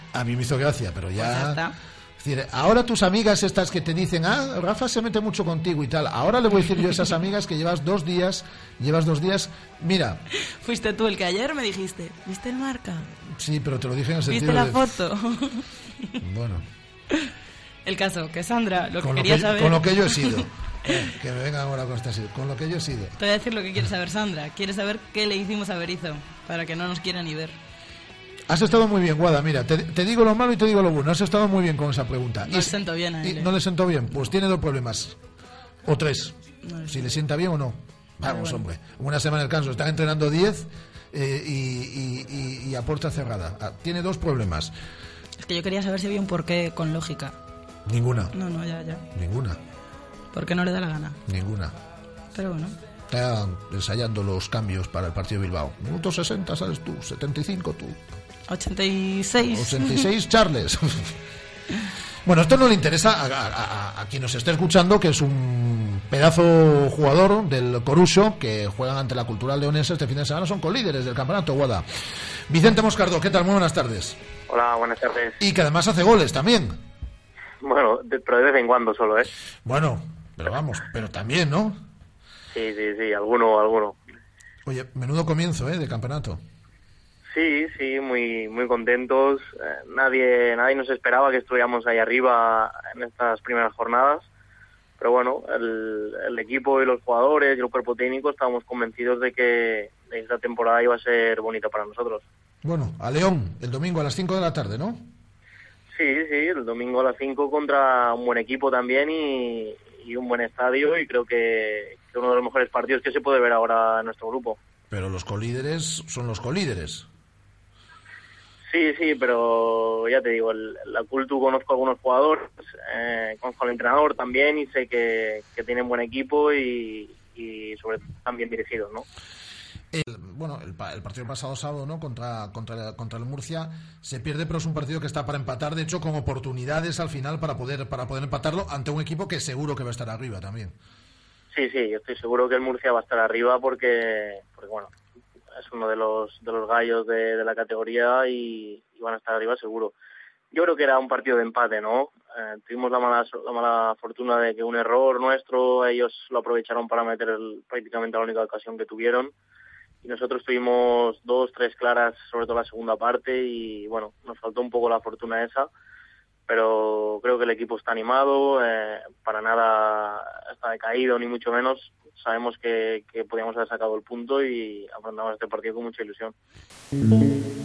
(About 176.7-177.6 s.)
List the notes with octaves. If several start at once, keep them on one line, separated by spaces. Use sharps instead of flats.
C#3
A2
A3
C#3